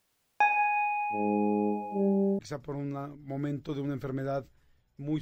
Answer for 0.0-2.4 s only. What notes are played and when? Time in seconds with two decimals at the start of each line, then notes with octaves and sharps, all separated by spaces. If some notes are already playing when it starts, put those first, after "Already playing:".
0.40 G#5
1.13 G#2
1.93 G3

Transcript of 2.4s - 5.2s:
quizá por un momento de una enfermedad muy